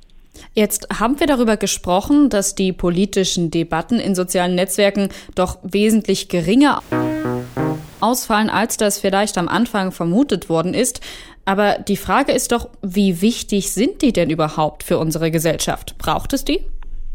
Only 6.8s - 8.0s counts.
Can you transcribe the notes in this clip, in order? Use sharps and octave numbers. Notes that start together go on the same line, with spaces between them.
B2 D#4
B2
C3 D#3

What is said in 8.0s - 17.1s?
ausfallen, als das vielleicht am Anfang vermutet worden ist. Aber die Frage ist doch, wie wichtig sind die denn überhaupt für unsere Gesellschaft? Braucht es die?